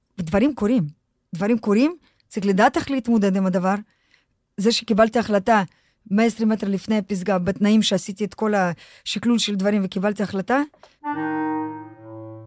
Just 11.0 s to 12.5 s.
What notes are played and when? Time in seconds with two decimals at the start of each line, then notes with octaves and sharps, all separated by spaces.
11.03 D4
11.14 A2 D#3 D#4
11.54 A2
11.95 A2